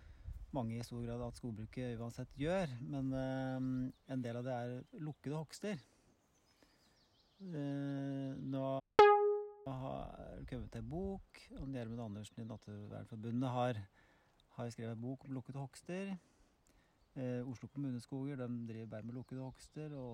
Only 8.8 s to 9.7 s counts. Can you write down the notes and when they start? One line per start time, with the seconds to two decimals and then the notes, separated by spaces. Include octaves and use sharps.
8.99 G#4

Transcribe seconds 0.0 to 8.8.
mange i stor grad at skogbruket uansett gjør. Men eh, en del av det er lukkede hogster. Eh, nå